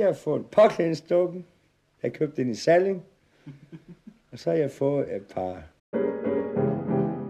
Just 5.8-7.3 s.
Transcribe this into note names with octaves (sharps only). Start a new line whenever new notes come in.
G3 A#3 C#4 G#4 B4
G3 A#3 C#4 G#4 B4
C#3 E3 G#3 B3 G4
C#3 E3 G#3 B3 G4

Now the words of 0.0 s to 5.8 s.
har fået påklædningsdukken. Jeg købte den i Salling. Og så har jeg fået et par